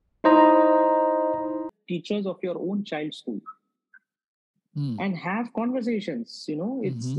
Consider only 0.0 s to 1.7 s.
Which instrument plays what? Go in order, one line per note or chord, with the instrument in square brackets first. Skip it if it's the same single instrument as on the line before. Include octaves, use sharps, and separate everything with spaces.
[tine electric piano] D#4 E4 C5 D#5 A#5